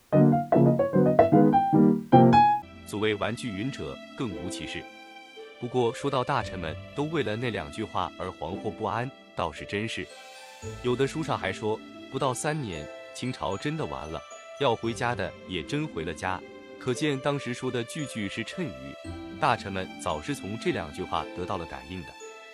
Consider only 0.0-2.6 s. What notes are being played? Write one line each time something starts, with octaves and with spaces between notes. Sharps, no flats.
D3 F#3 A#3 D#5
F5
C#3 F3 A#3 E5
D#5
C#5
D3 F#3 B3 C5
D#5
E5
D#3 G#3 B3 F5
G5
D#3 G3 A#3
C3 F3 A#3 G5
G#5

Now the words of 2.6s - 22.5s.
所谓玩具云者更无其事。不过说到大臣们都为了那两句话而惶惑不安。倒是真是，有的书上还说，不到三年，清朝真的完了，要回家的也真回了家。可见当时说的句句是谶语，大臣们早是从这两句话得到了感应的。